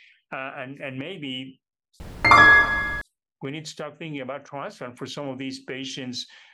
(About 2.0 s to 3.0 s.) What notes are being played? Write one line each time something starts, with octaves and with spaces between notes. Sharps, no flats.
C7
D6
G#6